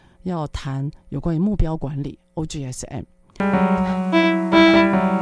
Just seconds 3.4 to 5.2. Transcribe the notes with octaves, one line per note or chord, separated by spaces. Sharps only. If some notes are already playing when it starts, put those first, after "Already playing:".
Already playing: G3 G#3
F#3
E4
G3 E4
G3
F#3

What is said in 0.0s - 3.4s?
要谈有关于目标管理 OGSM，